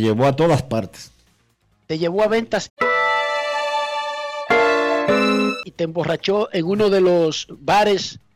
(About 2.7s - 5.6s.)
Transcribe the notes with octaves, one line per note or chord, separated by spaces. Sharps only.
B4 D5 E5 A5
D4 F4 A#4 C#5 E5 F5 A5
G#3 C4 B4 D5 E6